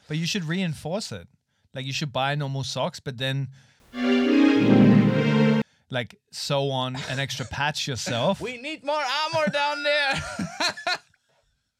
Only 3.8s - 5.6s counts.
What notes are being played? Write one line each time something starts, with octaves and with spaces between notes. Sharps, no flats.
B3 G4 C#5 D5 F5
C#4 D#4 G#4 A#4 C5 G#5
A#2 D3 D#3 G3 G#3 C4
D3 A3 A#4 C5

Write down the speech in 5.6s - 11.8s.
like sew on an extra patch yourself. We need more armor down there!